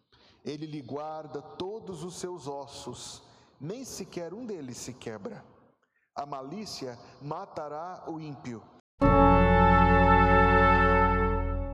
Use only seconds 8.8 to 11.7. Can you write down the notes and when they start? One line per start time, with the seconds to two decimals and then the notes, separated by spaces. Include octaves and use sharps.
9.01 E1 F3 F#3 C#4 A4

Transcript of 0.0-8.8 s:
Ele lhe guarda todos os seus ossos, nem sequer um deles se quebra. A malícia matará o ímpio,